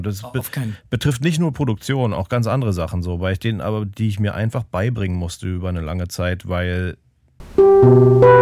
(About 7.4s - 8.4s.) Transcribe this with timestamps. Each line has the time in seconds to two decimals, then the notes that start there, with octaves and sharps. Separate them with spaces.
7.58 G4
7.83 B2
8.22 B4